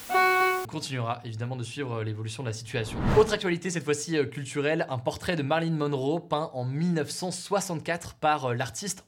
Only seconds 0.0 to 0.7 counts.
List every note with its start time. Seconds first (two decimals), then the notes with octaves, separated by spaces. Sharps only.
0.12 F#4